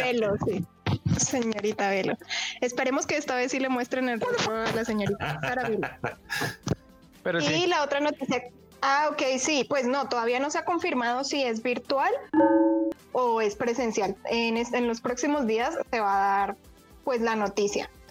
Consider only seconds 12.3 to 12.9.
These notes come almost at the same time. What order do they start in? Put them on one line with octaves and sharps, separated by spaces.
D#4 E4 C#5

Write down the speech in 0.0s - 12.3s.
Velo, sí. Señorita Velo. Esperemos que esta vez sí le muestren el rostro a la señorita Sara Velo. Pero Y sí. la otra noticia. Ah, ok, sí, pues no, todavía no se ha confirmado si es virtual